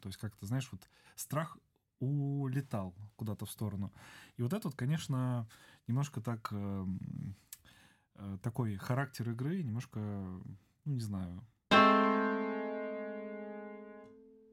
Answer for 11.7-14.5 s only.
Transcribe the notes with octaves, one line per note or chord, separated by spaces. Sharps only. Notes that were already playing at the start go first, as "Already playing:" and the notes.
G#3 A3 C4 C5 G6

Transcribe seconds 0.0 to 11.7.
То есть как-то, знаешь, вот страх улетал куда-то в сторону. И вот этот, конечно, немножко так э, э, такой характер игры, немножко, ну не знаю,